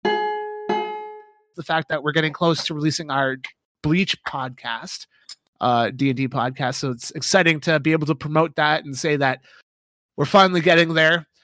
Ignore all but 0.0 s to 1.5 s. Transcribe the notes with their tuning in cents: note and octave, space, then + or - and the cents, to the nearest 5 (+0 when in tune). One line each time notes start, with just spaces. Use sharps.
G#4 +25
G#4 +40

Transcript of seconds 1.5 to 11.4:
the fact that we're getting close to releasing our Bleach podcast, uh, D and D podcast. So it's exciting to be able to promote that and say that we're finally getting there.